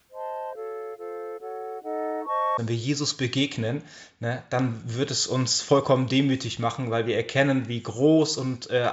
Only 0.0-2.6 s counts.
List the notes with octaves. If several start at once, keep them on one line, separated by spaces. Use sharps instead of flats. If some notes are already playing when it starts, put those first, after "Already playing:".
C5 D#5 A5 C6
F#4 A4 C#5 F5
F4 A4 C5 F5
F#4 A4 C#5 F#5
D#4 A4 D#5 F#5
C5 D#5 A5 C#6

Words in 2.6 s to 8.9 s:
Wenn wir Jesus begegnen, ne, dann wird es uns vollkommen demütig machen, weil wir erkennen, wie groß und äh,